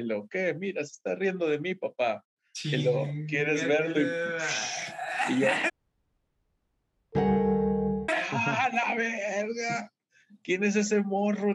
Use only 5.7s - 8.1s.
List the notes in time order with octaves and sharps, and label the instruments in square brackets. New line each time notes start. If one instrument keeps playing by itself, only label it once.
[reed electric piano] C#2 G3 G#5 [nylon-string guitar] D#3 A#4 F#5 [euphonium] A4